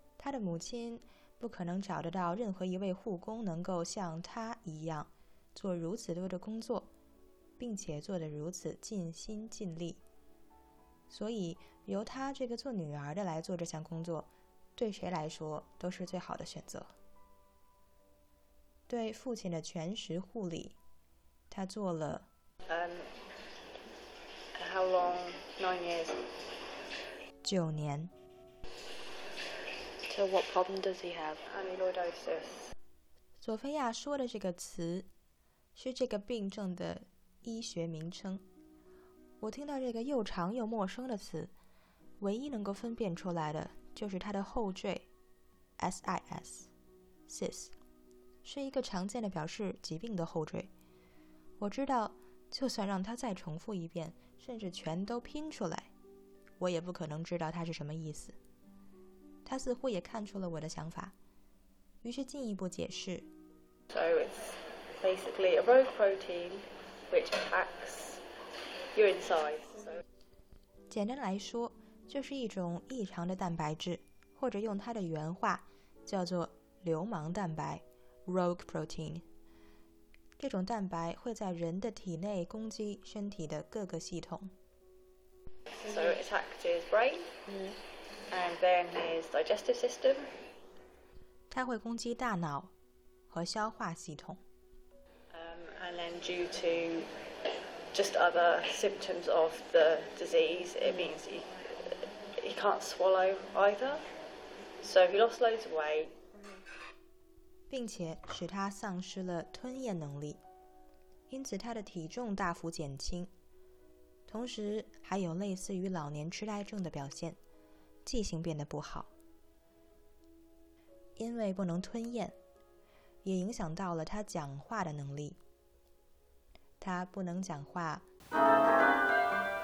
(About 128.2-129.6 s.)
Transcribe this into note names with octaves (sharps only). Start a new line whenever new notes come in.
C#3 A3 D#4 B4
A4 C5
C4 C#4 G4 A#4
G4 B4 D5 F5
E5 F5 G5
G3 D6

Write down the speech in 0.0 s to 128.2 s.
她的母亲。不可能找得到任何一位护工能够像他一样做如此多的工作，并且做得如此尽心尽力。所以，由他这个做女儿的来做这项工作，对谁来说都是最好的选择。对父亲的全时护理，他做了。Um, how long? Nine years. 九年。So what problem does he have? Amyloidosis. 索菲亚说的这个词是这个病症的医学名称。我听到这个又长又陌生的词，唯一能够分辨出来的就是它的后缀 “sis”，sis 是一个常见的表示疾病的后缀。我知道，就算让它再重复一遍，甚至全都拼出来，我也不可能知道它是什么意思。他似乎也看出了我的想法，于是进一步解释。So it's basically a rogue protein which attacks your insides. 简单来说，就是一种异常的蛋白质，或者用它的原话叫做“流氓蛋白 ”（rogue protein）。这种蛋白会在人的体内攻击身体的各个系统。So it attacks his brain. And then his digestive system. 它会攻击大脑和消化系统。Um, and then due to just other symptoms of the disease, it means he, he can't swallow either. So he lost loads of weight. 并且使他丧失了吞咽能力，因此他的体重大幅减轻，同时还有类似于老年痴呆症的表现，记性变得不好。因为不能吞咽，也影响到了他讲话的能力。他不能讲话，